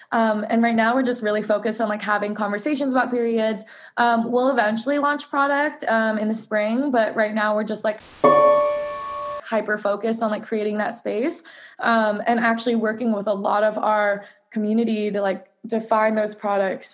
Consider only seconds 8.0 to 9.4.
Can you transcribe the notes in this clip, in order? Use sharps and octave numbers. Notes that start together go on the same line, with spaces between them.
D5 C#6